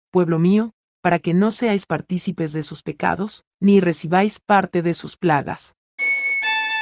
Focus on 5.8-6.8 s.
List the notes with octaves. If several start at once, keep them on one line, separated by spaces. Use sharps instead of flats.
C#7
A5